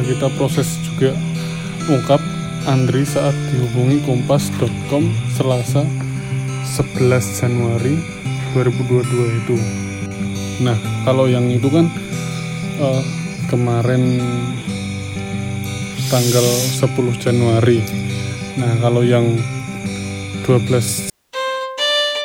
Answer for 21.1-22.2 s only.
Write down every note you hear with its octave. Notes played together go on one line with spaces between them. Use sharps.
C5
D5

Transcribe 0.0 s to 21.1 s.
kita proses juga ungkap Andri saat dihubungi kompas.com Selasa 11 Januari 2022 itu nah kalau yang itu kan eh, kemarin tanggal 10 Januari. Nah kalau yang 12